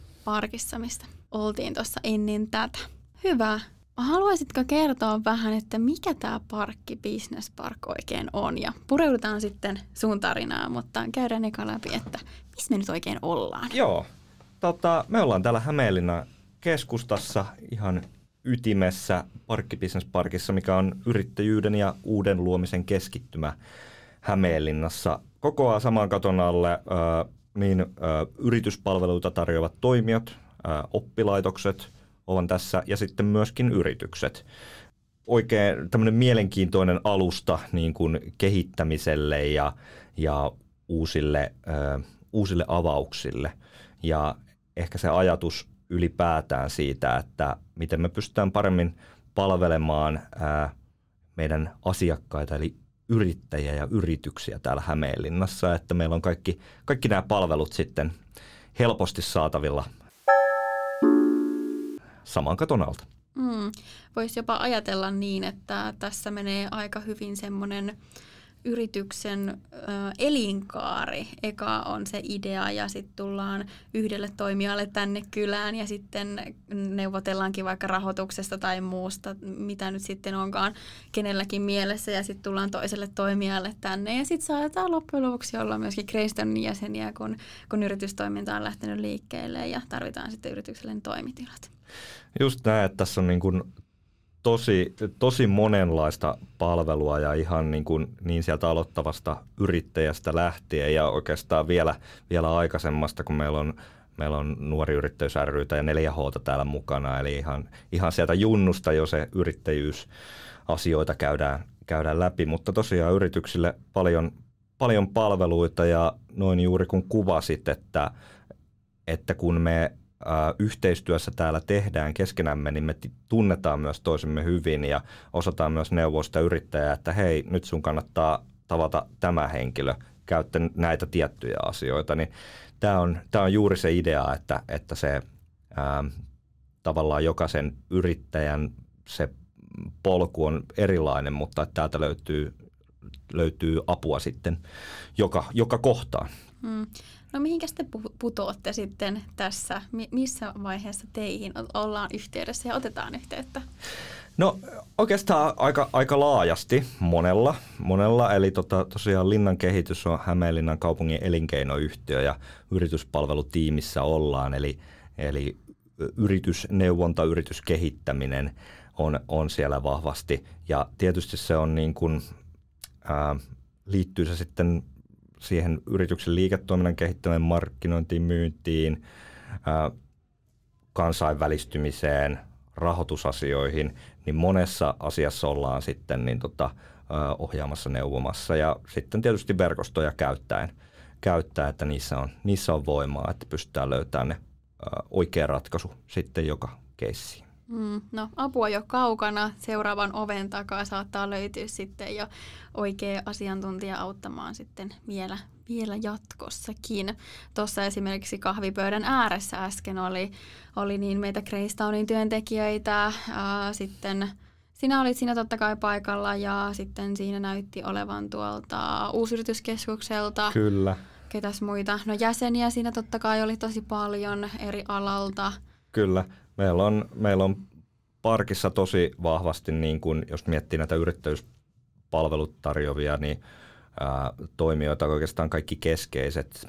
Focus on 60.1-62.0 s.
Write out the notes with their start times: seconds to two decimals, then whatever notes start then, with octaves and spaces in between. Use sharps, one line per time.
60.28 C#5 G5 A5 E6 G#6 A6
61.02 A#3 D4 F4 F#4 G#4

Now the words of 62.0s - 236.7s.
saman katon alta. Mm. Voisi jopa ajatella niin, että tässä menee aika hyvin semmoinen yrityksen ö, elinkaari. Eka on se idea ja sitten tullaan yhdelle toimijalle tänne kylään ja sitten neuvotellaankin vaikka rahoituksesta tai muusta, mitä nyt sitten onkaan kenelläkin mielessä ja sitten tullaan toiselle toimijalle tänne ja sitten saadaan loppujen lopuksi olla myöskin Greystonein jäseniä, kun, kun yritystoiminta on lähtenyt liikkeelle ja tarvitaan sitten yritykselle toimitilat. Just näin, että tässä on niin kuin tosi, tosi monenlaista palvelua ja ihan niin, kuin niin sieltä aloittavasta yrittäjästä lähtien ja oikeastaan vielä, vielä aikaisemmasta, kun meillä on Meillä on nuori yrittäjyys ja 4H täällä mukana, eli ihan, ihan sieltä junnusta jo se yrittäjyys asioita käydään, käydään läpi, mutta tosiaan yrityksille paljon, paljon palveluita ja noin juuri kun kuvasit, että, että kun me yhteistyössä täällä tehdään keskenämme, niin me tunnetaan myös toisemme hyvin ja osataan myös neuvoa sitä yrittäjää, että hei, nyt sun kannattaa tavata tämä henkilö, käytte näitä tiettyjä asioita, niin tämä on, tämä on juuri se idea, että, että se ää, tavallaan jokaisen yrittäjän se polku on erilainen, mutta että täältä löytyy, löytyy apua sitten joka, joka kohtaan. Hmm. No mihinkä te putoatte sitten tässä? Missä vaiheessa teihin ollaan yhteydessä ja otetaan yhteyttä? No oikeastaan aika, aika laajasti monella, monella. eli tota, tosiaan Linnan kehitys on Hämeenlinnan kaupungin elinkeinoyhtiö ja yrityspalvelutiimissä ollaan, eli, eli yritysneuvonta, yrityskehittäminen on, on siellä vahvasti ja tietysti se on niin kuin, ää, liittyy se sitten siihen yrityksen liiketoiminnan kehittämään markkinointiin, myyntiin, kansainvälistymiseen, rahoitusasioihin, niin monessa asiassa ollaan sitten niin tota, ohjaamassa, neuvomassa ja sitten tietysti verkostoja käyttäen, käyttää, että niissä on, niissä on voimaa, että pystytään löytämään ne oikea ratkaisu sitten joka keissiin. Mm, no apua jo kaukana, seuraavan oven takaa saattaa löytyä sitten jo oikea asiantuntija auttamaan sitten vielä, vielä jatkossakin. Tuossa esimerkiksi kahvipöydän ääressä äsken oli, oli niin meitä Greystownin työntekijöitä, ää, sitten sinä olit siinä totta kai paikalla ja sitten siinä näytti olevan tuolta uusyrityskeskukselta. Kyllä. Ketäs muita? No jäseniä siinä totta kai oli tosi paljon eri alalta. Kyllä. Meillä on, meillä on parkissa tosi vahvasti, niin kuin, jos miettii näitä yrittäjyyspalvelut tarjoavia, niin ää, toimijoita oikeastaan kaikki keskeiset.